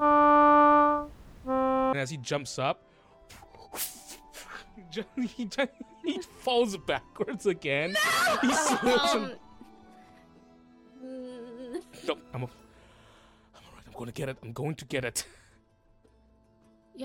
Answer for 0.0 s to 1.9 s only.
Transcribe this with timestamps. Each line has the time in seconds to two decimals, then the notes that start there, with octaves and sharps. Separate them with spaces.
0.01 D4
1.47 C4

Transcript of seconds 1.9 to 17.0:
as he jumps up, he ju- he, falls backwards again. He slips and- Um, mm, no, I'm, a, I'm alright. I'm going to get it. I'm going to get it. you